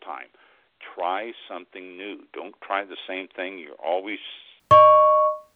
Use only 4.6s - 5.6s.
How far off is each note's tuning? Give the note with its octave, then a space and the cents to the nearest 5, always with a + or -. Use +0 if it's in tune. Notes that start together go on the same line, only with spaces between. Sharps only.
D#5 -25 C#6 +0